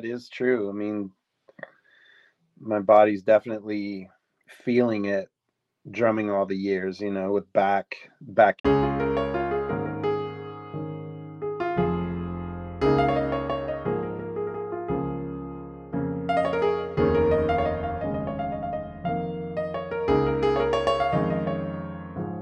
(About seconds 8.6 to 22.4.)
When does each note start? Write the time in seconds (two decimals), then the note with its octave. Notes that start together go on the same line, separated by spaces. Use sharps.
8.64 C#2 C#3 G#3 C#4 G#4
8.83 F4
9.00 A#4
9.17 C#5
9.34 F4
9.51 G#4
9.69 G#2 D#3 A#3 C#4 A#4
9.86 A#4
10.03 G#4
10.73 G#2 D#3 C#4
11.42 G#4
11.60 F4
11.76 F1 F2 F3 G#4
12.81 C#2 C#3 A#3 D#4 G#4
12.98 F5
13.08 C#5
13.16 D#5
13.32 C#5
13.50 C#5
13.68 D#5
13.85 G#2 F3 A#3 G#4
14.03 A#4
14.19 A#4
14.36 G#4
14.47 A#4
14.54 G#4
14.72 F4
14.88 C#2 C#3 F3 A#3 C#4 G#4
15.93 F2 C#3 A#3
16.29 F5
16.37 D#5
16.45 C#5
16.53 A#4
16.62 G#4
16.97 F1 D#2 D#3 A#3 C#4 G#4
17.15 A#4
17.31 D#5
17.49 F5
17.58 C#5
17.65 D#5
17.83 F5
18.01 F1 D#2 C#3 G#3 D#5
18.14 D#5
18.27 C#5
18.39 F5
18.52 D#5
18.63 F5
18.73 D#5
19.04 F2 D#3 A#3 F5
19.57 D#5
19.74 C#5
19.91 A#4
20.08 C#2 C#3 A#3 D#4 G#4
20.26 A#4
20.43 G#4
20.56 C#5
20.60 A#4
20.73 C#5
20.87 C#5
21.00 F5
21.12 F2 D#3 G#3 C#4 D#5
21.30 D#5
21.47 C#5
22.16 G#2 F3 G#3